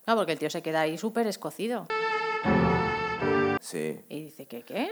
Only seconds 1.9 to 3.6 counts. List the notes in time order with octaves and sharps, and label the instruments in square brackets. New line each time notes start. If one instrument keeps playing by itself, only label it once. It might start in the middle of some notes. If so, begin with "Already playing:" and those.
Already playing: [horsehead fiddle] A4
[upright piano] E1 D2 C3 F3 [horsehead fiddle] A4
[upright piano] G2 D3 G3 A#3 [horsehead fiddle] G4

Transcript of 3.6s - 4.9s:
Sí. Y dice, ¿qué qué?